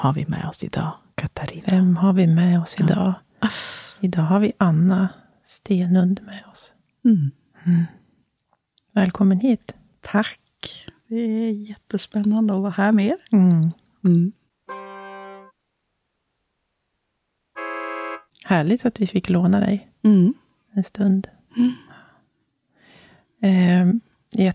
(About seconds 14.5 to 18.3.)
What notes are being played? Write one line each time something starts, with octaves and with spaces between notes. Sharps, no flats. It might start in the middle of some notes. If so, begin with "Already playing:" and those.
G3 C5
E4 G#4 C5 C#5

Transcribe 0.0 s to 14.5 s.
har vi med oss idag, Katarina? Vem har vi med oss idag? Idag har vi Anna Stenund med oss. Mm. Välkommen hit. Tack. Det är jättespännande att vara här med er. Mm.